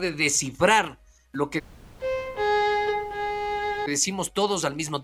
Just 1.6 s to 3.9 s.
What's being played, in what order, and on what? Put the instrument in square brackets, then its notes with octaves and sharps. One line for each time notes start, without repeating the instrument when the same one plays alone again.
[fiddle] C5
G#4
G#4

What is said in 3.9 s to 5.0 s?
decimos todos al mismo